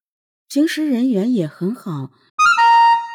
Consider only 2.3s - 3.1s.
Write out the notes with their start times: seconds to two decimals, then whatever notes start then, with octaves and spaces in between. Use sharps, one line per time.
2.39 D#6
2.45 F6
2.52 E6
2.58 A#5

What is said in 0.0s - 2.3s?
平时人缘也很好，